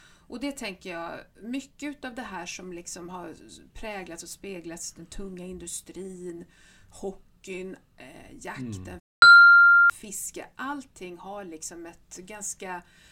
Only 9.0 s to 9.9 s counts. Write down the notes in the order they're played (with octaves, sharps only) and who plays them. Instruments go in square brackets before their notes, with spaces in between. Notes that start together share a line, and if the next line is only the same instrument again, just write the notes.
[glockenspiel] F6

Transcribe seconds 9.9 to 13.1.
fiske, allting har liksom ett ganska